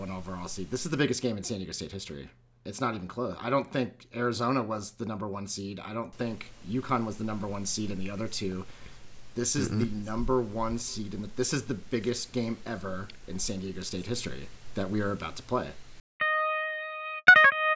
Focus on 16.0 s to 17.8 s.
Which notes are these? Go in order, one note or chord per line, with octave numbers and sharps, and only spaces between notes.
D#5
F#5
D#5
C#5
D#5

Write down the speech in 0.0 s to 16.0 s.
one overall seed, this is the biggest game in San Diego State history. It's not even close. I don't think Arizona was the number one seed. I don't think UConn was the number one seed in the other two. This is the number one seed, and this is the biggest game ever in San Diego State history that we are about to play.